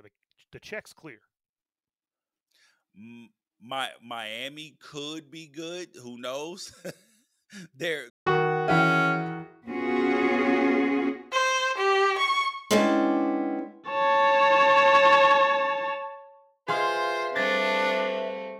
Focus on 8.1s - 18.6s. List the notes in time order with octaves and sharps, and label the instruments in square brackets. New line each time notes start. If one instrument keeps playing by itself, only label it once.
[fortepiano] D#3 F#4
[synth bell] E3 E4 G#4 [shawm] C#4 [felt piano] E5 F#5 G5
[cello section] B3 C#4 F4 F#4 G#4
[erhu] C5
G4
C#6
[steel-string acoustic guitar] G#3 B3 C#4 D4 E4 G4
[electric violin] C#5 A5
[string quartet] F4 [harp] G#4 F5 C6 [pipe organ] B4 E5 [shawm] C5
[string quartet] G3 A3 C4 [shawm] D4 [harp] A6 A#6